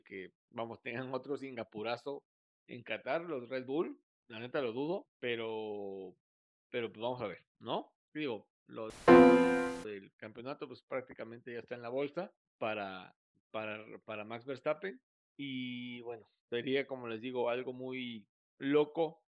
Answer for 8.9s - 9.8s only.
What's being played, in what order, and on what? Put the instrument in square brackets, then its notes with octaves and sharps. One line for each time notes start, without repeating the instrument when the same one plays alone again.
[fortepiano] F3 B3 C4 F4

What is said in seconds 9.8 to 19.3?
del campeonato, pues prácticamente ya está en la bolsa para, para, para Max Verstappen. Y bueno, sería, como les digo, algo muy loco,